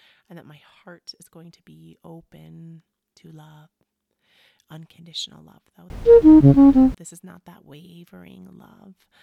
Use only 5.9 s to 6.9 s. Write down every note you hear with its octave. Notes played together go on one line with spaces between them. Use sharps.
A#4
D#4
C#3
C#4
C4